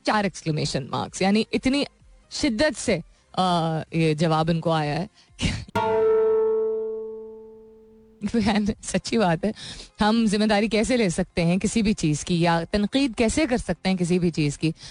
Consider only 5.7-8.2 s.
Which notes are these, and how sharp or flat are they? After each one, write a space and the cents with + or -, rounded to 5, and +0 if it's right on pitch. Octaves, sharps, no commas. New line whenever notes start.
A3 +0 A#4 +0